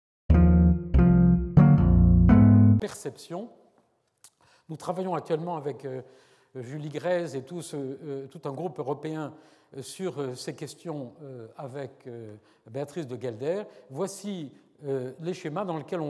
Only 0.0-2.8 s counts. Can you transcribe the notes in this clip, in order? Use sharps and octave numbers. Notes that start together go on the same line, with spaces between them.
D#2 F3
C2 F3
D3 F#3 G#3 A#3
A#1 F2
G#2 G#3 A3 B3